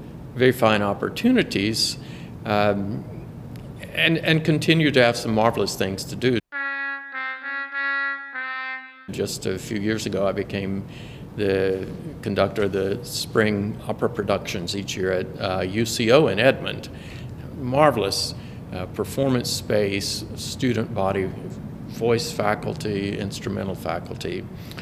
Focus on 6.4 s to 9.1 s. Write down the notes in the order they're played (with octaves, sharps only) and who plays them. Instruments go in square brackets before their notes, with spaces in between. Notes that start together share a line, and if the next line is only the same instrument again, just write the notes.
[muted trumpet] C#4
C4
C#4
C#4
C4